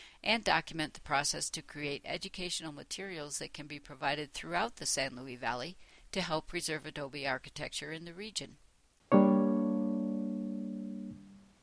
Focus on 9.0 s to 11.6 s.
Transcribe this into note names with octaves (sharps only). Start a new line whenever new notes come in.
G3 A#3 D4 C#5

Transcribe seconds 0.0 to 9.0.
and document the process to create educational materials that can be provided throughout the San Luis Valley to help preserve Adobe architecture in the region.